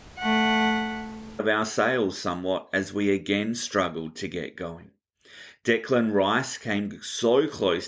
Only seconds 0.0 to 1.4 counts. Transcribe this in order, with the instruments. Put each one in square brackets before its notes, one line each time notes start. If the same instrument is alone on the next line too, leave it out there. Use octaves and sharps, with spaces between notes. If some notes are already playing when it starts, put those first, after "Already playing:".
[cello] A3 F#5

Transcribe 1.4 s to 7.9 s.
of our sails somewhat as we again struggled to get going. Declan Rice came so close